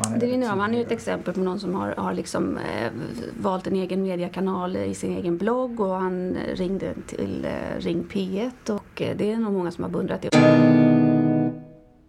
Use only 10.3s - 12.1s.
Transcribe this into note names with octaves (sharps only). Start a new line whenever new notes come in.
B2 D3 D#3 G#3 B3 E4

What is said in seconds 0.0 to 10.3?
Han är Det rinner av. Han är ett exempel på någon som har, har liksom, eh, valt en egen mediekanal i sin egen blogg och han ringde till eh, Ring P1 och eh, det är nog många som har beundrat det.